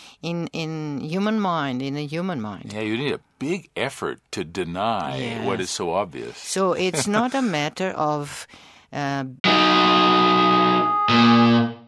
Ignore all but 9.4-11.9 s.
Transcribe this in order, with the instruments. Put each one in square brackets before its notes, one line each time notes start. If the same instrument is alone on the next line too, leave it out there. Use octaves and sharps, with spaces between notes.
[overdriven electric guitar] F#3 D#4 [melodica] G#4
[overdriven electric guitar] A#2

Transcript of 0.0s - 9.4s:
in, in human mind, in a human mind. Yeah, you need a big effort to deny Yes. what is so obvious. So it's not a matter of uh,